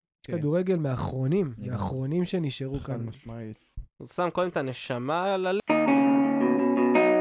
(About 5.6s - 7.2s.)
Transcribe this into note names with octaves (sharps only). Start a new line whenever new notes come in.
D#2 D#4
C#3 C#4
D#2
D#2
B2
B2
B2
F#3 D#4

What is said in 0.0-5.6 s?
כן. כדורגל מהאחרונים, לגמרי. מהאחרונים שנשארו חד כאן. משמעית. הוא שם קודם את הנשמה על, הל...